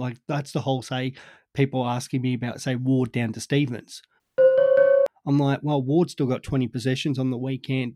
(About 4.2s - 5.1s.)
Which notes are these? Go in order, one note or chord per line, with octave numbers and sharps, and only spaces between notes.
C5
C#5
C#5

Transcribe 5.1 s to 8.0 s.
I'm like, well, Ward still got 20 possessions on the weekend.